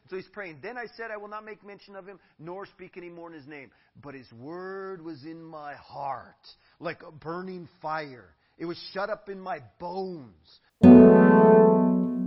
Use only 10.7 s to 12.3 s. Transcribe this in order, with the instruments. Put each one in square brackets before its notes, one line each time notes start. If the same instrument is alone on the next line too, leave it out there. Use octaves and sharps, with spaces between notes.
[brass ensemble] E3 G#3 A3 [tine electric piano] F#3 [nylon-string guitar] B3